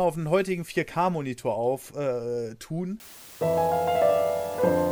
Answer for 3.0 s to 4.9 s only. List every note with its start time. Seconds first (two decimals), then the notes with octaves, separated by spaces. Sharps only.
3.41 F2 E3 E5
3.57 G#5
3.72 F5
3.87 F5
3.95 E5
4.02 D5
4.09 E5
4.58 B4
4.63 F2 D3 F3 C5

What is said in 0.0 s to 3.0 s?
auf einen heutigen 4K-Monitor auftun.